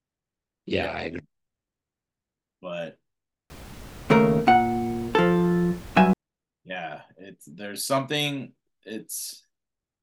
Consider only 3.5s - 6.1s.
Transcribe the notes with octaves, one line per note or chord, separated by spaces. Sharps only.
D#2 C#3 A3 A#4
A#2 F#5
F3 A4
G2 F#3 E5 G#5